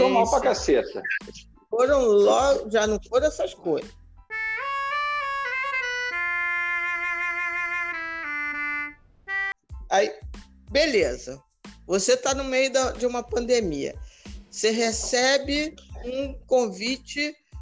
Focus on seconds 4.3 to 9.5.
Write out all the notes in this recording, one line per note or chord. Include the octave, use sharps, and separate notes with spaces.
A4
C#5
D5
C#5
B4
C5
C#5
C5
B4
F4
E4
D4
D4
G4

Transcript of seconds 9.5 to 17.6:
Aí, beleza. Você está no meio da, de uma pandemia. Você recebe um convite